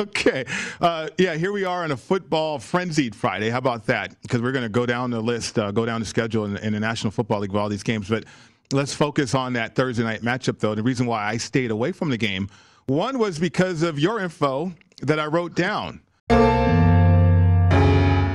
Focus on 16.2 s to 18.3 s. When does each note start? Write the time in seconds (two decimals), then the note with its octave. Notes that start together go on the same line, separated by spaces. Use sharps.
16.30 C2 A#3 A4 C5
16.67 F#2 E3 B3
17.71 D2 C#3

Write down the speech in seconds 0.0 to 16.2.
okay. Uh, yeah, here we are on a football frenzied Friday. How about that? Because we're going to go down the list, uh, go down the schedule in, in the National Football League with all these games. But let's focus on that Thursday night matchup, though. The reason why I stayed away from the game, one was because of your info that I wrote down